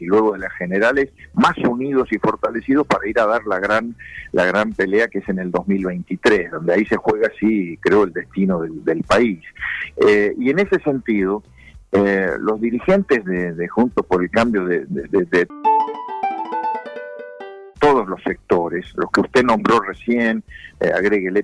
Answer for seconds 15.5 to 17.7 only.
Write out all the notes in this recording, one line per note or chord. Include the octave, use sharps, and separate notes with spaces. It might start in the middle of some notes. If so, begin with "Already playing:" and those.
Already playing: D4
A4 A5
B5
A4
B5
G4 A5
G5
E4
A5
B5
B4 A5
A5
B4 E5
D5
B4
B4
G4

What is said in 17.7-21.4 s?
todos los sectores, los que usted nombró recién, eh, agréguele